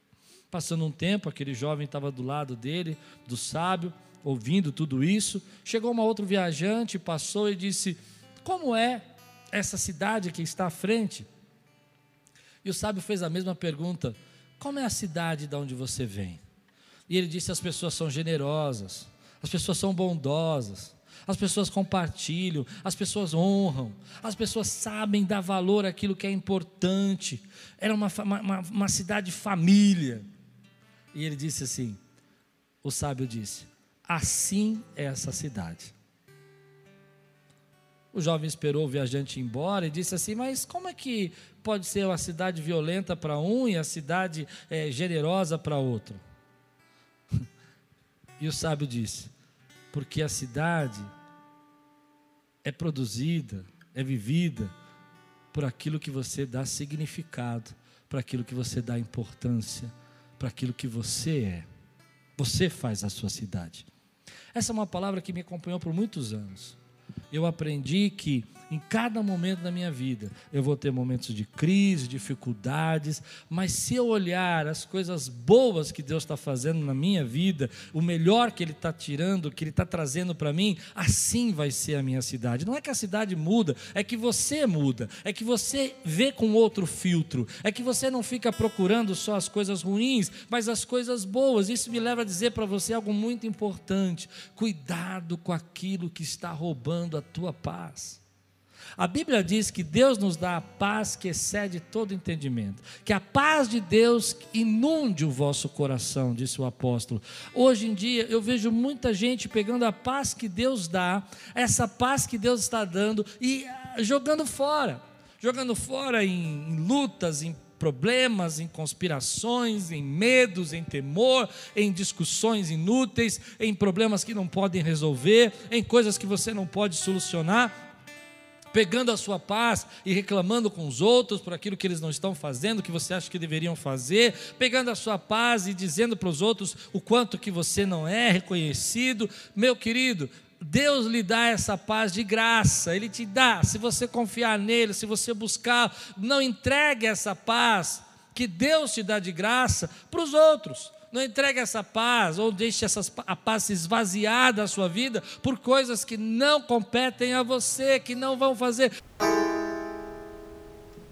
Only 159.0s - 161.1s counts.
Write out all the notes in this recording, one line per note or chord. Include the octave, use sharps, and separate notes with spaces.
G#3 E4 G4 A4